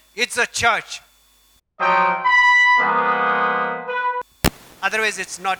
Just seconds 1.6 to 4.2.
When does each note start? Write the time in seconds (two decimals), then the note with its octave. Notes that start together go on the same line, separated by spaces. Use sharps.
1.80 F3 F#3 D#5 G5
2.25 B5
2.79 F3 G#3 A#3 B3
3.88 B4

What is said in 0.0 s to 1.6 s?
it's a church.